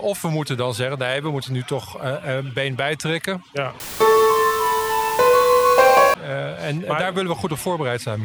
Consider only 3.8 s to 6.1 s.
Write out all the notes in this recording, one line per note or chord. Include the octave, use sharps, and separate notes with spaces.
A4 C#6
C6
B5
A5
B4 C6
C#6
C6
C#6
C5 G5
C#5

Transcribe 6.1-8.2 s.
Uh, en, daar willen we goed op voorbereid zijn.